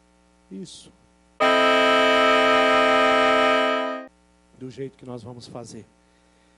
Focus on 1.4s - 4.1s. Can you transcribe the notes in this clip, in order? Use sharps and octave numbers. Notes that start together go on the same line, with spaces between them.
C4 E4 A4 D#5